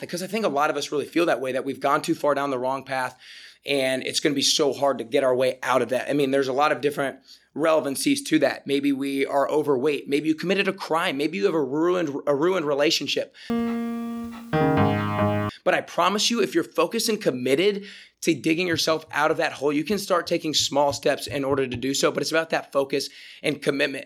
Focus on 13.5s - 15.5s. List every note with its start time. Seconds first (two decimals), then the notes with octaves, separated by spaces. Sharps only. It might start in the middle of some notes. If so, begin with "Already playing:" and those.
Already playing: A#3
14.53 D#3
14.60 C#3
14.77 G#2
15.18 G#2